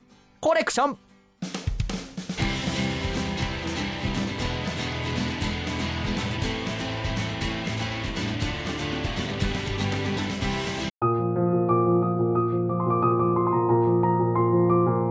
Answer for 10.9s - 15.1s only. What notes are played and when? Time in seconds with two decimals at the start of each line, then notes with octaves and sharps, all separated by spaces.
11.02 A#2 D#6
11.19 F3
11.36 F3
11.53 A#2
11.69 A#2 D6
11.86 F3
12.02 F3 D#6
12.19 A#2
12.35 A#2 D#6
12.52 F3
12.69 F3 D6
12.80 C6
12.86 A#2 D6
13.02 A#2 D#6
13.19 F3 D6
13.36 F3 C6
13.47 C6
13.53 A#2 A#5
13.69 A#2 A#5
13.86 F3
14.03 F3 A#5
14.19 A#2
14.35 A#2 C6
14.52 F3
14.69 F3 D6
14.86 A#2